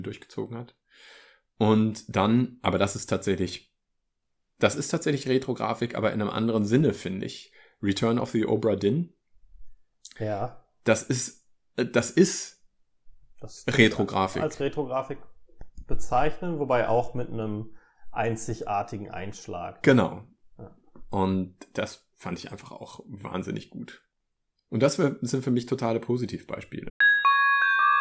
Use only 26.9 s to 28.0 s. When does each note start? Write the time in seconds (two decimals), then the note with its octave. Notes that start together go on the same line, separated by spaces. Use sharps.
27.00 G#6
27.25 C#6
27.62 G6
27.79 D6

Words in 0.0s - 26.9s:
durchgezogen hat. Und dann, aber das ist tatsächlich, das ist tatsächlich Retro-Grafik, aber in einem anderen Sinne, finde ich. Return of the Obra Dinn. Ja. Das ist das ist das Retrografik. Als Retrografik bezeichnen, wobei auch mit einem einzigartigen Einschlag. Genau. Ja. Und das fand ich einfach auch wahnsinnig gut. Und das sind für mich totale Positivbeispiele.